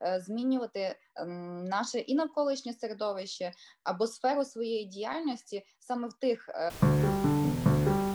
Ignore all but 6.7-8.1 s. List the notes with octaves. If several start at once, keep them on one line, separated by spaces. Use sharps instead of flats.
D2
G3
D3
E1
D2
G3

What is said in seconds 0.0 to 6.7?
змінювати наше і навколишнє середовище або сферу своєї діяльності саме в тих